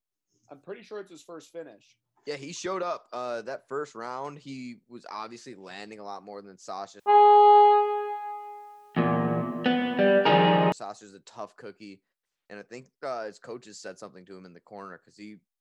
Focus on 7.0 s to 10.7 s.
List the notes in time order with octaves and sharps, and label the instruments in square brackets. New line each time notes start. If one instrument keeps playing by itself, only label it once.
[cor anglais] G#4
[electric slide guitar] E2 A#2
B3
G3
D#3 F3 G3 D#4 G#4 A#4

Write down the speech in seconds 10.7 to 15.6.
Sasha's a tough cookie, and I think uh, his coaches said something to him in the corner because he